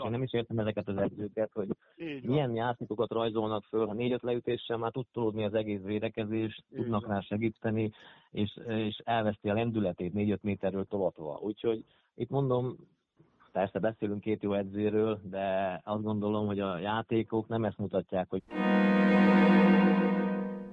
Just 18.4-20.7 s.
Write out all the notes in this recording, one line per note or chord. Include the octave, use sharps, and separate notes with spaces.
F3 G3 A#3 B3 D#4